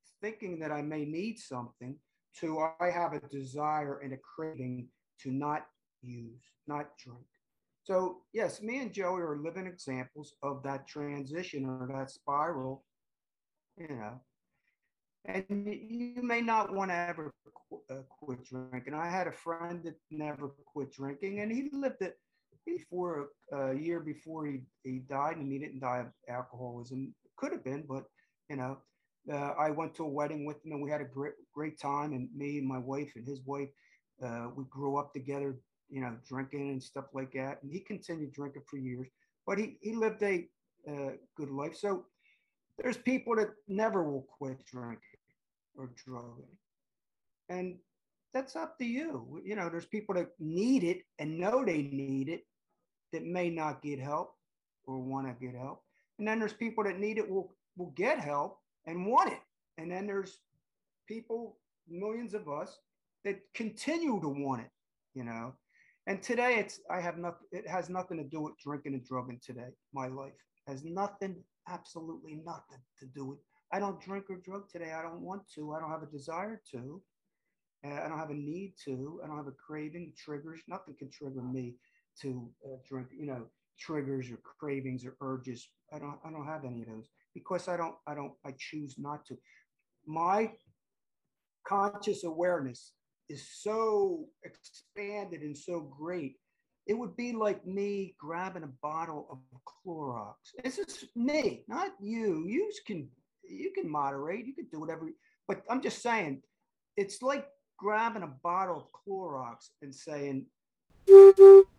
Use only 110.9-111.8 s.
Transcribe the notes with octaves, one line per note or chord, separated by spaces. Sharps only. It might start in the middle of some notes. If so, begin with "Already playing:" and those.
G4
G4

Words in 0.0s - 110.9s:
thinking that I may need something to I have a desire and a craving to not use, not drink. So, yes, me and Joey are living examples of that transition or that spiral, you know. And you may not want to ever qu- uh, quit drinking. I had a friend that never quit drinking, and he lived it before a year before he, he died, and he didn't die of alcoholism. Could have been, but you know, uh, I went to a wedding with him, and we had a great great time. And me and my wife and his wife, uh, we grew up together, you know, drinking and stuff like that. And he continued drinking for years, but he, he lived a uh, good life. So there's people that never will quit drinking or drugging. And that's up to you. You know, there's people that need it and know they need it that may not get help or want to get help. And then there's people that need it will will get help and want it. And then there's people, millions of us, that continue to want it, you know. And today it's I have nothing, it has nothing to do with drinking and drugging today. My life has nothing, absolutely nothing to do with. I don't drink or drug today. I don't want to. I don't have a desire to. Uh, I don't have a need to. I don't have a craving, triggers. Nothing can trigger me to uh, drink, you know, triggers or cravings or urges. I don't I don't have any of those because I don't I don't I choose not to. My conscious awareness is so expanded and so great. It would be like me grabbing a bottle of Clorox. This is me, not you. You can you can moderate, you can do whatever, but I'm just saying, it's like grabbing a bottle of Clorox and saying,